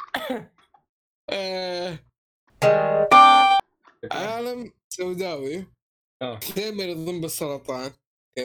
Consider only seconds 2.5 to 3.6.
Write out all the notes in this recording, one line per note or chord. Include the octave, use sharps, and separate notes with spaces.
D#3 G3 G#3
A3 C4 D4 G5 D6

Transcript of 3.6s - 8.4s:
عالم سوداوي. آه. دائما يضم بالسرطان؟